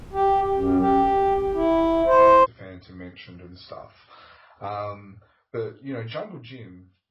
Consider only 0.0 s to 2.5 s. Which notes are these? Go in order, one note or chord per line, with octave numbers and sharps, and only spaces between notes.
G4
F#2
G4
E4
C5